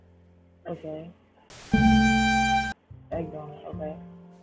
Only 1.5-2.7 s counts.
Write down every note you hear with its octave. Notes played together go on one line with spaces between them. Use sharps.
C2 A3 G5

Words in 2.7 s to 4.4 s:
Egg donor, okay.